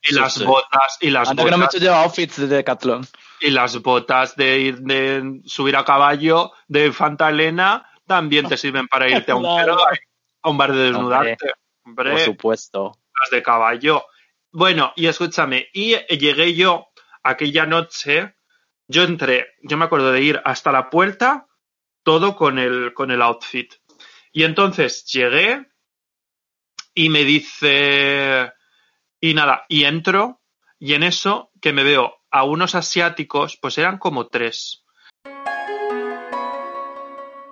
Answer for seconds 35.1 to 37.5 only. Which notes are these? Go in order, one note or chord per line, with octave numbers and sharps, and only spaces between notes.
C#4
F4 G#5
G#4
B3
F4
C#4 B5
C#4
C#4
C#4
C#4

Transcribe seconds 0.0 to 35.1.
Y Sí, las sí. botas, y las Anda que no me he botas, hecho llevar outfits de Decathlon. Y las botas de ir de subir a caballo de Infanta Elena también te sirven para irte a un, Claro. a un bar de desnudarte. Hombre, Por supuesto. las de caballo. Bueno, y escúchame, y llegué yo aquella noche, yo entré, yo me acuerdo de ir hasta la puerta, todo con el, con el outfit. Y entonces llegué y me dice, y nada, y entro, y en eso que me veo a unos asiáticos, pues eran como tres,